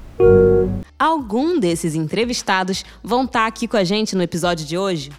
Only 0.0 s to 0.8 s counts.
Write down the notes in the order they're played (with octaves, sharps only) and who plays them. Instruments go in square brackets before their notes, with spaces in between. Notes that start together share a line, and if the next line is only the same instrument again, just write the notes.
[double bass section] G1 F#3 [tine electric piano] F#4 [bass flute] A#4